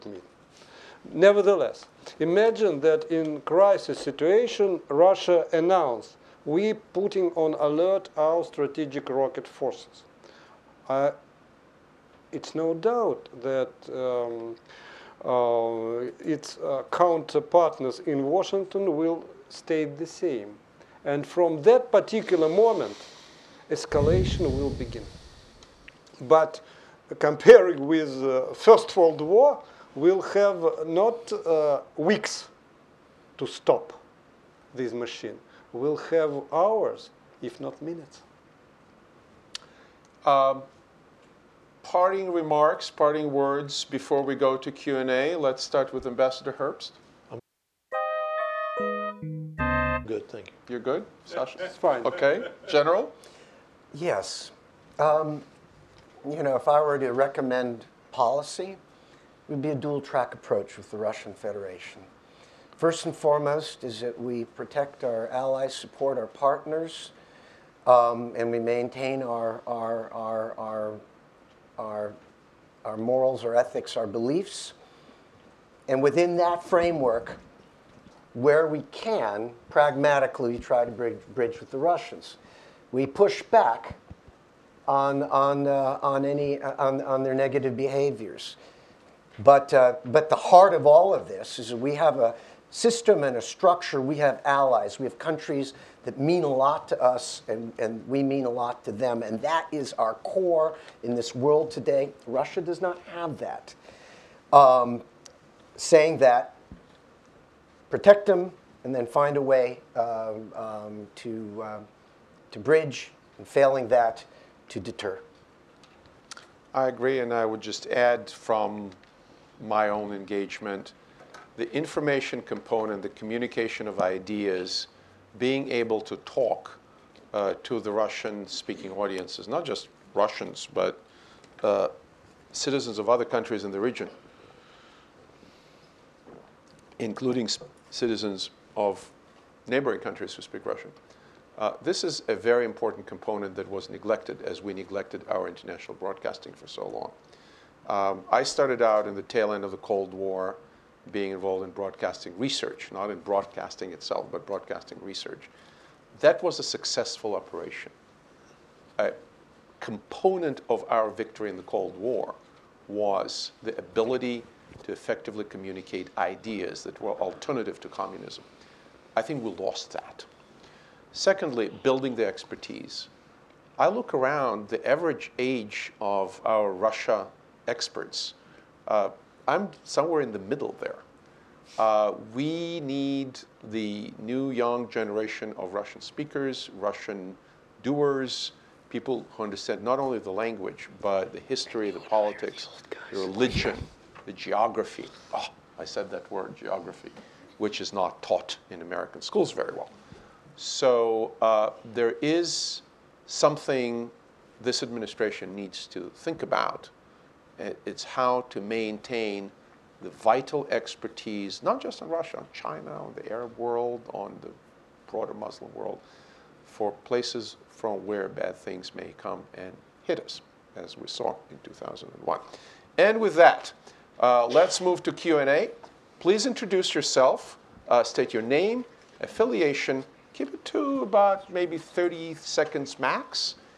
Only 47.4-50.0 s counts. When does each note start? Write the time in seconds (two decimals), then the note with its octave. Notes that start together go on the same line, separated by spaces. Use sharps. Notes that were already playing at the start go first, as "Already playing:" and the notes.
47.92 C5 D#5 G5 D#6
48.38 E5 C#6 A6
48.77 G#3 B4
49.22 D#3
49.58 D2 C#3 B3 C5 D#5 A5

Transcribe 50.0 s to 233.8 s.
good, thank you. You're good, Sasha? That's fine. Okay, General? Yes. Um, you know, if I were to recommend policy, it would be a dual track approach with the Russian Federation. First and foremost is that we protect our allies, support our partners, um, and we maintain our, our, our, our, our, our morals, our ethics, our beliefs. And within that framework, where we can, pragmatically, try to bridge, bridge with the Russians. We push back on, on, uh, on, any, on, on their negative behaviors. But, uh, but the heart of all of this is we have a system and a structure. We have allies. We have countries that mean a lot to us, and, and we mean a lot to them. And that is our core in this world today. Russia does not have that. Um, saying that, protect them, and then find a way um, um, to, um, to bridge, and failing that, to deter. I agree, and I would just add from my own engagement the information component, the communication of ideas, being able to talk uh, to the Russian speaking audiences, not just Russians, but uh, citizens of other countries in the region, including s- citizens of neighboring countries who speak Russian. Uh, this is a very important component that was neglected as we neglected our international broadcasting for so long. Um, I started out in the tail end of the Cold War being involved in broadcasting research, not in broadcasting itself, but broadcasting research. That was a successful operation. A component of our victory in the Cold War was the ability to effectively communicate ideas that were alternative to communism. I think we lost that. Secondly, building the expertise. I look around the average age of our Russia experts. Uh, I'm somewhere in the middle there. Uh, we need the new young generation of Russian speakers, Russian doers, people who understand not only the language, but the history, the politics, the religion, the geography. Oh, I said that word, geography, which is not taught in American schools very well. So uh, there is something this administration needs to think about. It- It's how to maintain the vital expertise, not just on Russia, on China, on the Arab world, on the broader Muslim world, for places from where bad things may come and hit us, as we saw in 2001. And with that, uh, let's move to Q&A. Please introduce yourself, uh, state your name, affiliation, keep it to about maybe 30 seconds max,